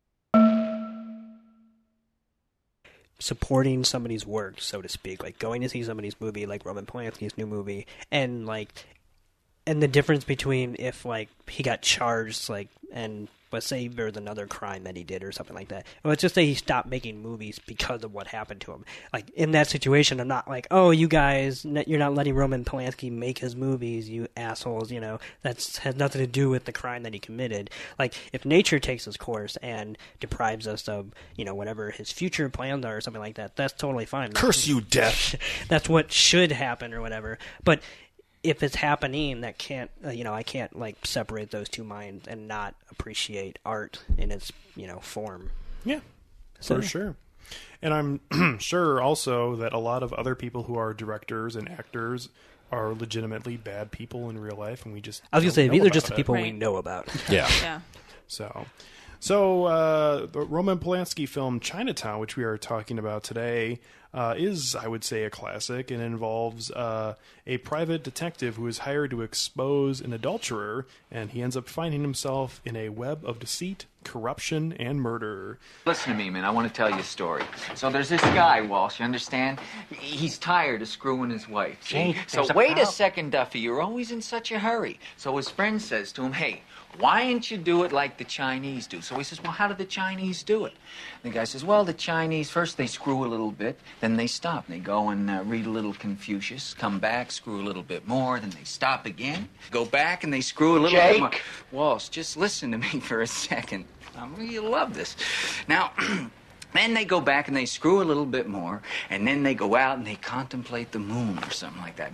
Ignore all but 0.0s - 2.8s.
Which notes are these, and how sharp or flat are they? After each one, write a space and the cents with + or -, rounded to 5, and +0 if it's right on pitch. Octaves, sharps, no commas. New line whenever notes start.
A3 +35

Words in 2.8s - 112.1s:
supporting somebody's work, so to speak, like going to see somebody's movie, like Roman Polanski's new movie, and like, and the difference between if like he got charged, like, and let's say there's another crime that he did or something like that. Let's just say he stopped making movies because of what happened to him. Like in that situation, I'm not like, oh, you guys, you're not letting Roman Polanski make his movies, you assholes. You know, that's has nothing to do with the crime that he committed. Like if nature takes its course and deprives us of, you know, whatever his future plans are or something like that, that's totally fine. Curse you, death. that's what should happen or whatever. But if it's happening, that can't, uh, you know, I can't like separate those two minds and not appreciate art in its, you know, form. Yeah, So, for yeah. sure. And I'm sure also that a lot of other people who are directors and actors are legitimately bad people in real life, and we just I was gonna say these are just the it. people we know about. Yeah. Yeah. So, so uh, the Roman Polanski film Chinatown, which we are talking about today, uh, is, I would say, a classic and involves uh, a private detective who is hired to expose an adulterer, and he ends up finding himself in a web of deceit, corruption, and murder. Listen to me, man. I want to tell you a story. So there's this guy, Walsh. You understand? He's tired of screwing his wife. See? Hey, so a wait a second, Duffy. You're always in such a hurry. So his friend says to him, "Hey, why don't you do it like the Chinese do?" So he says, "Well, how do the Chinese do it?" The guy says, "Well, the Chinese first they screw a little bit, then they stop. They go and uh, read a little Confucius, come back, screw a little bit more, then they stop again, go back and they screw a little bit Jake. more." Walsh, just listen to me for a second. I mean, you love this. Now, then they go back and they screw a little bit more, and then they go out and they contemplate the moon or something like that.